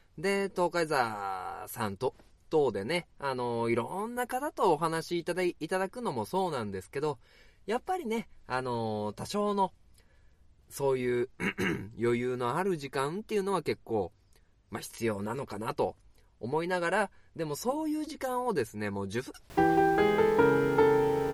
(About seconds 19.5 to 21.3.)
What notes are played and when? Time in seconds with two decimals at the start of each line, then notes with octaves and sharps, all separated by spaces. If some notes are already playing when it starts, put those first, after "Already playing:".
19.57 E3 G4
19.77 G4
19.98 G#3 G#4
20.18 A4
20.38 C#3 A#4
20.78 C#3 A4